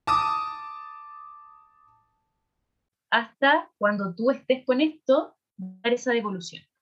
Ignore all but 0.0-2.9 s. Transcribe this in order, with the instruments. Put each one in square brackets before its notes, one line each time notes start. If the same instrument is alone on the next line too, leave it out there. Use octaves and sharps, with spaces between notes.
[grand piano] A5 D6 D#6